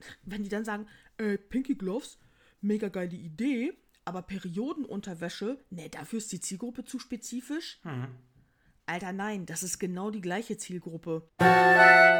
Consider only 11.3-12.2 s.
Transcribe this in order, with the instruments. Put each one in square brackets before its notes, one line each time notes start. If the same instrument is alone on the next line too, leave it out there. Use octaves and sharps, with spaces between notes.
[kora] F3 [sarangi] F#4 [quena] A5
[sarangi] E5 [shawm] F#5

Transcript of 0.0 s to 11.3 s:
wenn die dann sagen, äh, Pinky Gloves, mega geile Idee, aber Periodenunterwäsche, ne, dafür ist die Zielgruppe zu spezifisch. Alter, nein, das ist genau die gleiche Zielgruppe.